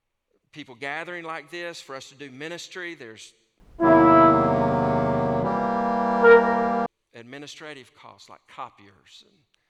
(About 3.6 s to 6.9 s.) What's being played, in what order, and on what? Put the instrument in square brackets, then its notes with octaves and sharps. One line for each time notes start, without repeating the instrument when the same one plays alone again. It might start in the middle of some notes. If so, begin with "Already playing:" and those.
[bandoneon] E2 C3 D#3 F#3 A#3 [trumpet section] E4
[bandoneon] E3 G3 A#3
[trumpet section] A#4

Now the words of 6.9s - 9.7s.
administrative costs like copiers and